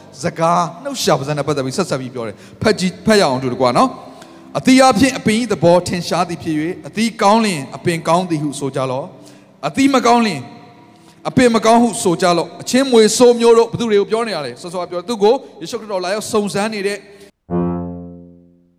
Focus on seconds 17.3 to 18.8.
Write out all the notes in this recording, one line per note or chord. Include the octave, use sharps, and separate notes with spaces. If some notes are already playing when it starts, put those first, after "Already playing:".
F2